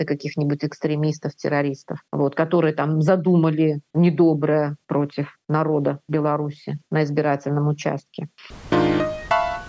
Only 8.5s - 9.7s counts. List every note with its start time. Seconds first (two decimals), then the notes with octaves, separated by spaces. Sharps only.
8.72 G#2 D#3 D4 D#4 F4
9.00 D#5
9.31 E5 F5 A5 B5 C#6 F#6